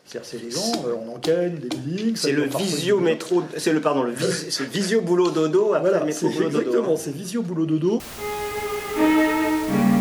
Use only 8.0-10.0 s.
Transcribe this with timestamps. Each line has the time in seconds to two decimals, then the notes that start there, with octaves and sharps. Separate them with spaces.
8.19 G#4
8.97 D#4 A4
9.68 C#3 G3 A#3